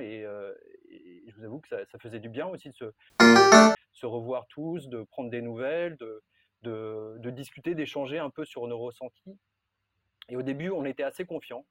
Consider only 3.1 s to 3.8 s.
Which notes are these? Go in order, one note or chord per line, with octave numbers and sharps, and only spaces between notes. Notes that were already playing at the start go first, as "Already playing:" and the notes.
A#2 F4
G4
A3 D4 A4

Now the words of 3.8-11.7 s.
se, revoir tous, de prendre des nouvelles, de, discuter, d'échanger un peu sur nos ressentis. Et au début, on était assez confiants.